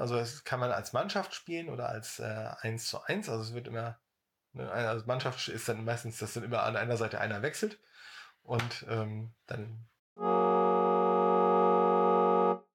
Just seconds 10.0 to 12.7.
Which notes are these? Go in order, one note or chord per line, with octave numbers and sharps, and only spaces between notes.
F#3 A#3 G#4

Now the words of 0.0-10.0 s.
Also das kann man als Mannschaft spielen oder als äh, 1 zu 1. Also es wird immer, ne, also Mannschaft ist dann meistens, dass dann immer an einer Seite einer wechselt und ähm, dann